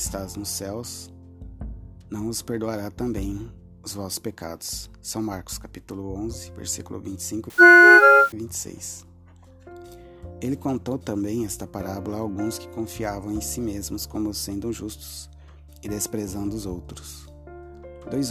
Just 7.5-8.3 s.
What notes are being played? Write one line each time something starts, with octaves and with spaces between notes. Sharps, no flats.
F4 F#6
G#4
C#5 F6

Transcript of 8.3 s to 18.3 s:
e 26. Ele contou também esta parábola a alguns que confiavam em si mesmos como sendo justos e desprezando os outros. Dois